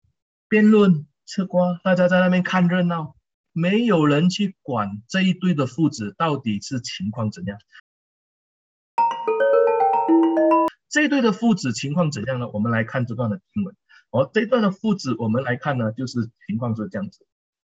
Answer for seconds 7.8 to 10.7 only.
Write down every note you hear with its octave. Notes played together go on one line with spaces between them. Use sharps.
A#5
C6
A4
C#5
A#4
A5
G5
A#5
E4
C6
D#5
B5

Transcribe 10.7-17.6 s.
这一对的父子情况怎样呢？我们来看这段的经文。哦，这段的父子，我们来看呢，就是情况是这样子。